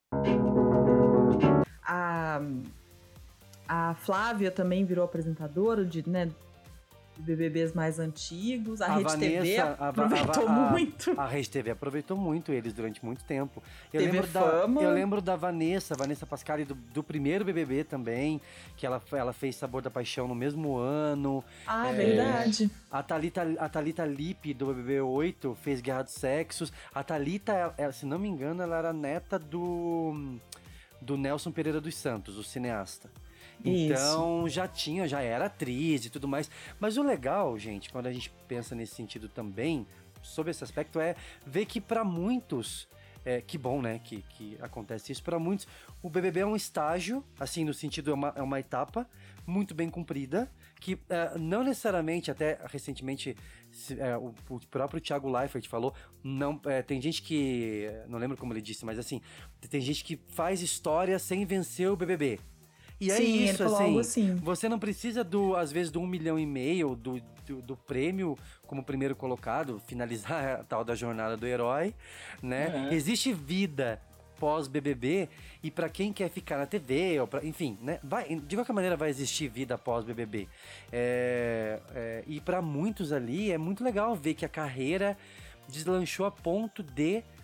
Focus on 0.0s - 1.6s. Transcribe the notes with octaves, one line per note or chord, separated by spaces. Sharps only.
C#2
B2 G#3 B3
C#2
B2 G#3 B3
C#2
B2 G#3 B3
C#2
B2 G#3 B3
D#2
D3 F#3 A3 C#4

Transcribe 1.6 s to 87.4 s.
a, a Flávia também virou apresentadora de, né, BBBs mais antigos. A, Rede TV a- a- aproveitou a- a- muito. A Rede TV aproveitou muito eles durante muito tempo. Eu TV lembro Fama. Da, eu lembro da Vanessa, Vanessa Pascali, do, do primeiro BBB também, que ela, ela fez Sabor da Paixão no mesmo ano. Ah, é verdade. A Thalita, a Thalita Lippe, do BBB 8, fez Guerra dos Sexos. A Thalita, ela, se não me engano, ela era neta do, do Nelson Pereira dos Santos, o cineasta. Isso. Então já tinha, já era atriz e tudo mais. Mas o legal, gente, quando a gente pensa nesse sentido também, sobre esse aspecto, é ver que para muitos. É, que bom, né, que, que acontece isso. Para muitos, o BBB é um estágio, assim, no sentido, é uma, é uma etapa muito bem cumprida, que é, não necessariamente, até recentemente, se- é, o, o próprio Thiago Leifert falou, não, é, tem gente que, não lembro como ele disse, mas assim, tem gente que faz história sem vencer o BBB. E é Sim, isso, assim, assim. Você não precisa do, às vezes, do um milhão e meio, do, do, do prêmio como primeiro colocado, finalizar a tal da jornada do herói, né? É. Existe vida pós-BBB e pra quem quer ficar na TV, ou pra, enfim, né? Vai, de qualquer maneira vai existir vida pós-BBB. É, é, e pra muitos ali é muito legal ver que a carreira deslanchou a ponto de